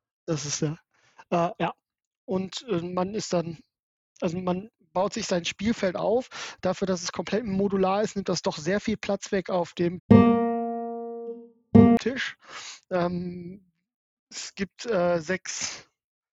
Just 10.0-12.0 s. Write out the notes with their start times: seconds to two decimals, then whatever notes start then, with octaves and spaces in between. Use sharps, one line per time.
10.11 A#3
11.75 A#3